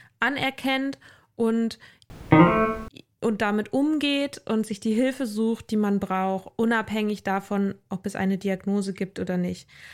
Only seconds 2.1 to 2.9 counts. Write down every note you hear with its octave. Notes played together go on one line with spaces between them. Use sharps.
D#3
F3
A3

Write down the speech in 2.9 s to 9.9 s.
und damit umgeht und sich die Hilfe sucht, die man braucht, unabhängig davon, ob es eine Diagnose gibt oder nicht.